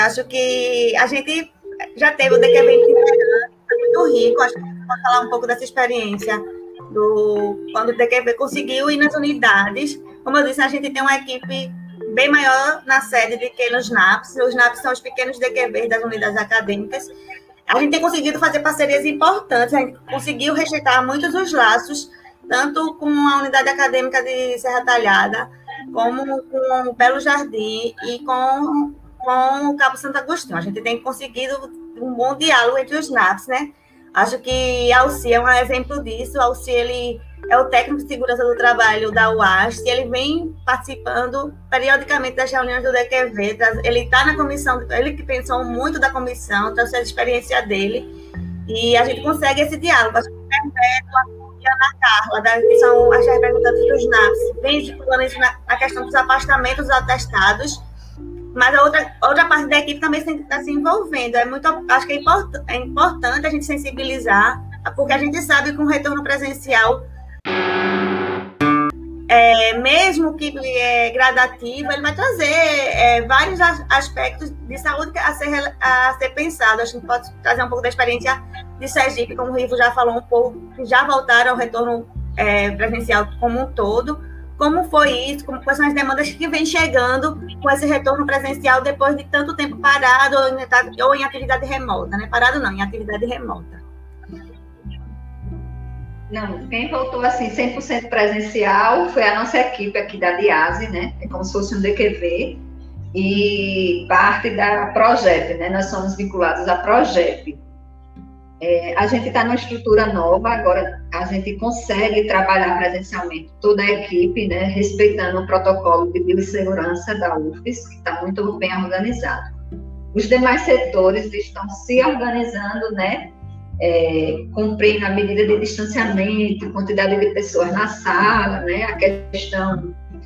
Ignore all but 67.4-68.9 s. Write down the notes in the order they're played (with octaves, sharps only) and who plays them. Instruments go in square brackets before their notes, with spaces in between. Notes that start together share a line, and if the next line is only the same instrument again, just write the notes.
[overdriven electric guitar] G2 F#3
[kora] D3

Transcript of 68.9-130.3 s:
é, mesmo que é gradativo, ele vai trazer é, vários aspectos de saúde a ser, a ser pensado. A gente pode trazer um pouco da experiência de Sergipe, como o Rivo já falou um pouco, que já voltaram ao retorno é, presencial como um todo. Como foi isso? Como, quais são as demandas que vem chegando com esse retorno presencial depois de tanto tempo parado ou em, ou em atividade remota? Né? Parado não, em atividade remota. Não, quem voltou assim 100% presencial foi a nossa equipe aqui da Diase, né? É como se fosse um DQV e parte da Progep, né? Nós somos vinculados à Progep. É, a gente está numa estrutura nova, agora a gente consegue trabalhar presencialmente toda a equipe, né? Respeitando o protocolo de biossegurança da UFES, que está muito bem organizado. Os demais setores estão se organizando, né? É, cumprindo a medida de distanciamento, quantidade de pessoas na sala, né, a questão